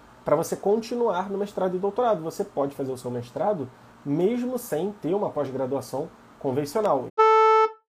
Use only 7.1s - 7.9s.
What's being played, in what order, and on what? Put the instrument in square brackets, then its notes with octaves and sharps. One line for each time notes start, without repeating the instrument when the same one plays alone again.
[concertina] A4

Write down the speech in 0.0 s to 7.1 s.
para você continuar no mestrado e doutorado. Você pode fazer o seu mestrado mesmo sem ter uma pós-graduação convencional.